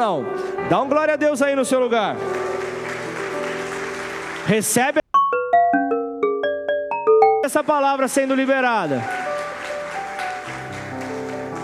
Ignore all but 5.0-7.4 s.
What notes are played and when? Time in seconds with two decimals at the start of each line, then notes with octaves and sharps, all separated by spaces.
5.14 C#6
5.33 B4
5.53 F5
5.73 C#4
5.91 A#4
6.23 G#4
6.43 D5
6.68 D5
6.91 A#5
7.07 A4
7.22 G5